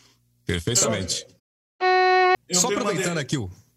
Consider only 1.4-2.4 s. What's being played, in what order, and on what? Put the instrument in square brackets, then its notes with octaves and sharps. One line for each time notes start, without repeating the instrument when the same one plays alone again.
[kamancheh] F#4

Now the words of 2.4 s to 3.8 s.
Eu Só aproveitando aqui o,